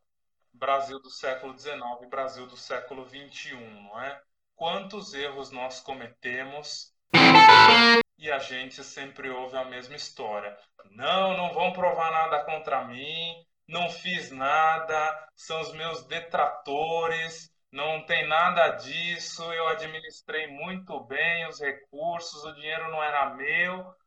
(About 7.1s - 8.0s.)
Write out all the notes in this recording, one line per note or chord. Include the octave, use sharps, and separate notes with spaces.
E3 C4
A4
A4 B4
A#3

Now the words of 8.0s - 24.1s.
e a gente sempre ouve a mesma história. Não, não vão provar nada contra mim, não fiz nada, são os meus detratores, não tem nada disso, eu administrei muito bem os recursos, o dinheiro não era meu,